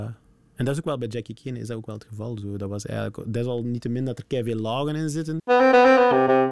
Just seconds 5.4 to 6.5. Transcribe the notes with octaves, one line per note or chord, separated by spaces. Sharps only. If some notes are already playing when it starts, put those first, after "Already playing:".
B3
C4
B3
C4
B3
C3
C3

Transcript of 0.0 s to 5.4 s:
en dat is ook wel bij Jackie Kane is dat ook wel het geval. Zo. Dat was eigenlijk, dat is al niet te min dat er veel lagen in zitten,